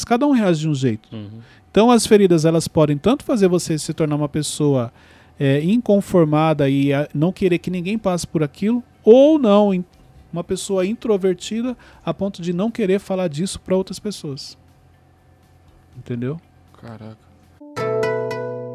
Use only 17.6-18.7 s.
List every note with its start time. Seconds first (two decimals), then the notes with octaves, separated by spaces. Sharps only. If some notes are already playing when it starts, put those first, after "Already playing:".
Already playing: D4
17.76 B2 A3 A4
18.03 B4
18.31 B4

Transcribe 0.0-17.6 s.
Cada um reage de um jeito. Uhum. Então as feridas elas podem tanto fazer você se tornar uma pessoa é, inconformada e não querer que ninguém passe por aquilo, ou não, uma pessoa introvertida a ponto de não querer falar disso para outras pessoas. Entendeu? Caraca.